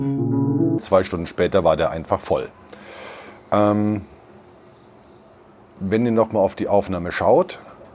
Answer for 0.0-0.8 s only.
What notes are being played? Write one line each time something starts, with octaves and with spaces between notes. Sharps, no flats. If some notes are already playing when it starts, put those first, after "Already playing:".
Already playing: C#3
A#2
C#3
D3
E3